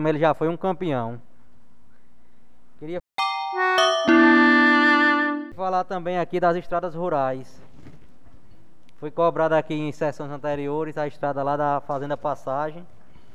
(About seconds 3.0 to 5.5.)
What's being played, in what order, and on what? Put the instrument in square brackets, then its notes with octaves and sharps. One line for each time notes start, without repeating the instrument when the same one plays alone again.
[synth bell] G5 A#5 D6
[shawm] F#4
[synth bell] E5 D6 D#6
[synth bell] B3 E4 [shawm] D4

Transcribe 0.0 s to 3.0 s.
mas ele já foi um campeão. Queria